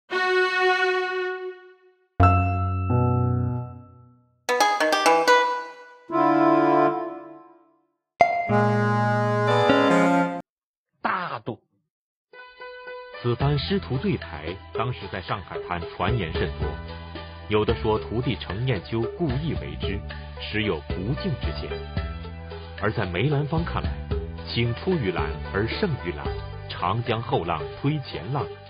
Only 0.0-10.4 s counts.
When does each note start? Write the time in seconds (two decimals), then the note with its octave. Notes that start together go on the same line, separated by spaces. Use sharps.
0.11 F#4
2.20 F#2 F5 E6
2.90 B2
4.49 B3
4.60 G#4
4.80 D#3
4.92 G4
5.06 E3
5.28 B4
6.11 D3 E4 F4
8.21 F5
8.49 A#2 G#3
9.47 B3 A4 D5
9.70 C#4
9.89 F3